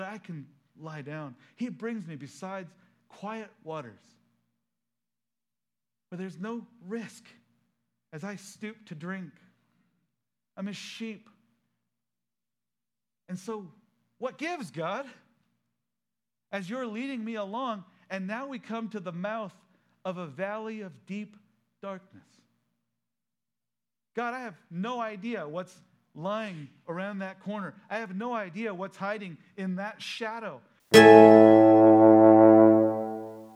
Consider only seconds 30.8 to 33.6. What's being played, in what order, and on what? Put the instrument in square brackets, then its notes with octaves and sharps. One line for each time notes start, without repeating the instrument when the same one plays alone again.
[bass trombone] A2 [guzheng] A3 E5 G#5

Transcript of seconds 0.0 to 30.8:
that I can lie down. He brings me besides quiet waters where there's no risk as I stoop to drink. I'm a sheep. And so, what gives, God? As you're leading me along, and now we come to the mouth of a valley of deep darkness. God, I have no idea what's lying around that corner. I have no idea what's hiding in that shadow.